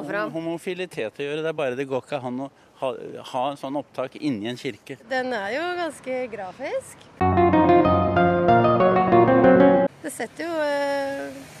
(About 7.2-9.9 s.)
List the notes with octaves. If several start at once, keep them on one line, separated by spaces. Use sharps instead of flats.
F#2 F#4
F4
F3 D#4
F4
F#2 D#5
F3 F5
A#2 F5
D#5
F#3 C#5
F#4
A#2 F4
C4
F#3 C4
C#4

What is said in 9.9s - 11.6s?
Det setter jo uh,